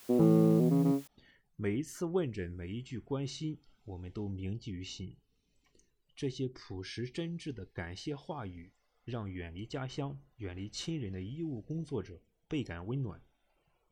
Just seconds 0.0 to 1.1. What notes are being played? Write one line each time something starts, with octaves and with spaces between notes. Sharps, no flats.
B2
A2 E3
B2
C#3
C#3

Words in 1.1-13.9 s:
每一次问诊，每一句关心，我们都铭记于心。这些朴实真挚的感谢话语，让远离家乡、远离亲人的医务工作者倍感温暖。